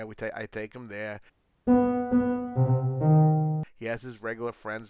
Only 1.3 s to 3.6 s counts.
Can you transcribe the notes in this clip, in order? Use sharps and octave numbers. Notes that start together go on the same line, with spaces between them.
B3
B3
C3
D#3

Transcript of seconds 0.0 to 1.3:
we take I take him there.